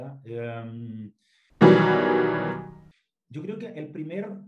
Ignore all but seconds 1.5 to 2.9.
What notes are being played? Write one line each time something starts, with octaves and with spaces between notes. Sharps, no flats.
B2 D#3 E3 F#3 G3